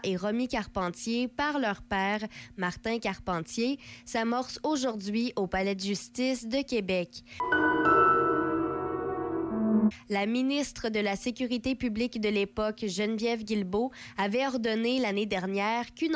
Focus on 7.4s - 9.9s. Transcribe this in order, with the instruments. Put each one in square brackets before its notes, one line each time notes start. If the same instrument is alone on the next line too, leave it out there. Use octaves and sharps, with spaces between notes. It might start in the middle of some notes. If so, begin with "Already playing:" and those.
Already playing: [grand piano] B5
[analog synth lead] D#4 [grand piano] F#6
[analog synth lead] E4
[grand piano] E6
[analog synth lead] F#4
E4
D#4
E4
F#4
F#4
F#4
E4
A3
G#3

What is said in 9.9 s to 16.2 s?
La ministre de la Sécurité publique de l'époque, Geneviève Guilbeault, avait ordonné l'année dernière qu'une